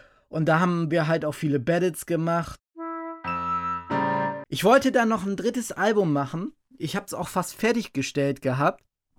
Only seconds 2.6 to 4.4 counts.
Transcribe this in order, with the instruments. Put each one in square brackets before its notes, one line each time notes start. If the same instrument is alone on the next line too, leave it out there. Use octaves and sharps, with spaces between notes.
[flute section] E4
[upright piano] F2 E7 [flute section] E6
[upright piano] A2 C#3 G3 [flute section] C5 D5 A#5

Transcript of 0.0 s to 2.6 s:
Und da haben wir halt auch viele Badits gemacht.